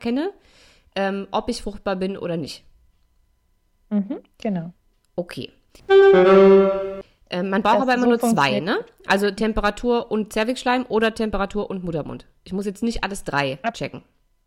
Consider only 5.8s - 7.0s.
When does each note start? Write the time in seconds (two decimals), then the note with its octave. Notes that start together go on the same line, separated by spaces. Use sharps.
5.90 G4
6.02 G4
6.13 F#3
6.25 G3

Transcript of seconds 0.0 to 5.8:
kenne, ähm, ob ich fruchtbar bin oder nicht. Mhm, genau. Okay.